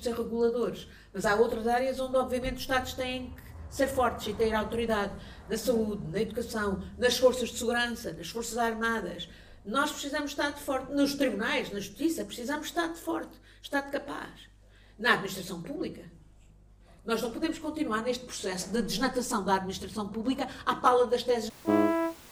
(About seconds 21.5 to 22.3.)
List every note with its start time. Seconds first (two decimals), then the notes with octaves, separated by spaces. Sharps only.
21.67 G#2 E4